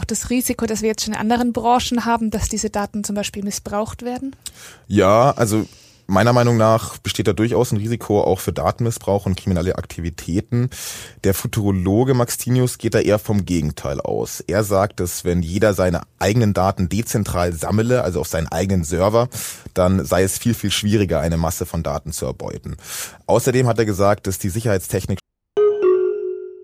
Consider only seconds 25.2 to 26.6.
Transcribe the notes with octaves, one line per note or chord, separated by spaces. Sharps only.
G#4
F#4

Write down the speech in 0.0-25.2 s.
das Risiko, dass wir jetzt schon in anderen Branchen haben, dass diese Daten zum Beispiel missbraucht werden? Ja, also Meiner Meinung nach besteht da durchaus ein Risiko auch für Datenmissbrauch und kriminelle Aktivitäten. Der Futurologe Max Tinius geht da eher vom Gegenteil aus. Er sagt, dass wenn jeder seine eigenen Daten dezentral sammle, also auf seinen eigenen Server, dann sei es viel, viel schwieriger, eine Masse von Daten zu erbeuten. Außerdem hat er gesagt, dass die Sicherheitstechnik